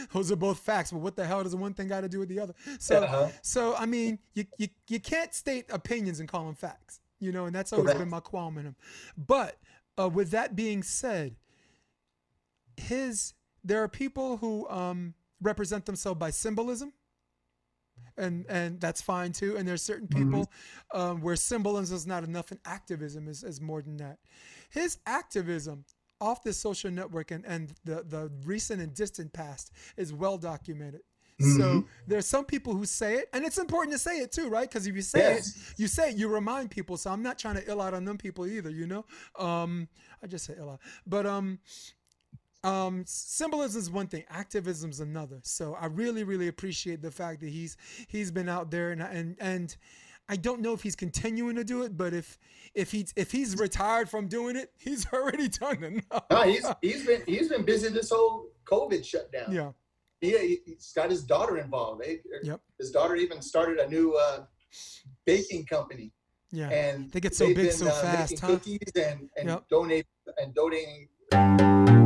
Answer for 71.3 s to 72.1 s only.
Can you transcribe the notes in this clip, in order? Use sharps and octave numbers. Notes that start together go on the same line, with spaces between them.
G2
G2
A#2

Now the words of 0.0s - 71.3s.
Those are both facts. But what the hell does one thing got to do with the other? So, Uh-huh. so I mean, you, you you can't state opinions and call them facts, you know, and that's always Correct. been my qualm in him. But uh, with that being said, his there are people who um, represent themselves by symbolism, and and that's fine too. And there's certain people um, where symbolism is not enough, and activism is, is more than that. His activism off this social network and, and the, the recent and distant past is well documented. So there's some people who say it, and it's important to say it too, right? Because if you say Yes. it, you say it, you remind people. So I'm not trying to ill out on them people either, you know. Um, I just say ill out, but um, um, symbolism is one thing, activism is another. So I really, really appreciate the fact that he's he's been out there and and and I don't know if he's continuing to do it, but if if he's if he's retired from doing it, he's already done enough. no, he's he's been he's been busy this whole COVID shutdown. Yeah. He, he's got his daughter involved. They- Yep. His daughter even started a new uh, baking company. Yeah. and They get so big been, so uh, fast, huh? Cookies and and Yep. donate and donating